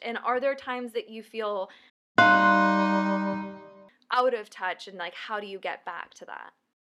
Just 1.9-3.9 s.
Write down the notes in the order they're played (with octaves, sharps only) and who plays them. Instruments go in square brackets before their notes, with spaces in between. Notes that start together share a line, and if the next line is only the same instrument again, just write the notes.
[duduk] G3 [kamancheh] D#4 [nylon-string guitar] F5 [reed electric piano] C6 F#6